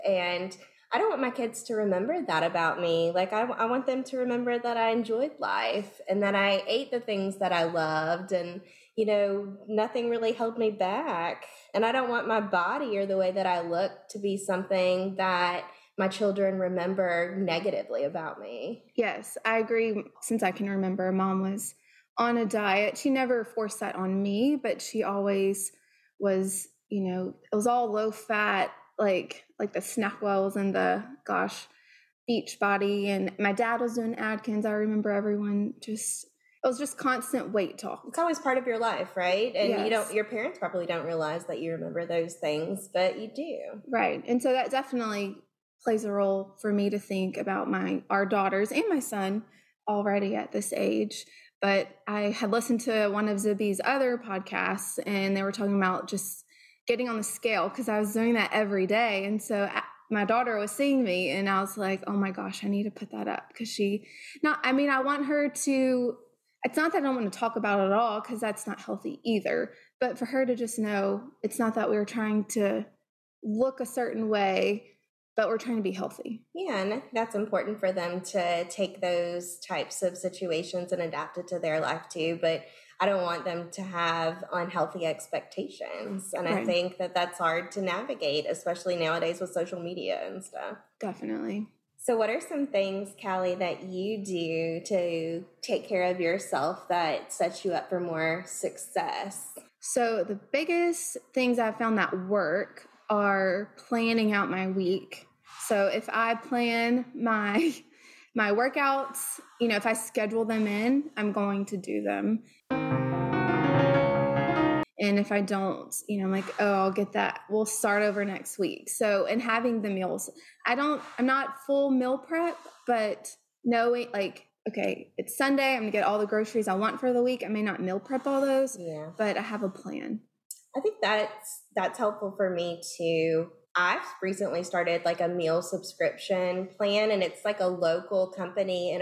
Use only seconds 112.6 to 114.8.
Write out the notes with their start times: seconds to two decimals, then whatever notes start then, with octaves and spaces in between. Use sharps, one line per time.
112.70 D#3 C4
112.91 C3
113.12 C#2
113.32 C#2 F#4
113.48 F4
113.53 D#3
113.64 C#4
113.74 C3 C#4
113.94 C#2 C#4
114.15 C#3
114.36 C#3
114.48 F4
114.56 C#2 D#4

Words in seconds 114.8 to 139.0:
And if I don't, you know, I'm like, oh, I'll get that. We'll start over next week. So, and having the meals, I don't, I'm not full meal prep, but knowing like, okay, it's Sunday. I'm gonna get all the groceries I want for the week. I may not meal prep all those, yeah. but I have a plan. I think that's that's helpful for me too. I've recently started like a meal subscription plan, and it's like a local company in